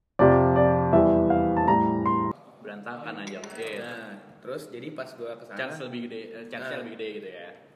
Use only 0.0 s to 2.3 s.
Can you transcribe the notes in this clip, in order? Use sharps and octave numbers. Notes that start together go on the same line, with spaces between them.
F2 C3 F3 D5
D5
E2 E3 G3 E5
F5
A5
A2 G3 A#5
C6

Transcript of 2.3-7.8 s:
berantakan aja oke Nah, terus jadi pas gue ke sana, chance lebih gede eh, chance Nah. lebih gede gitu ya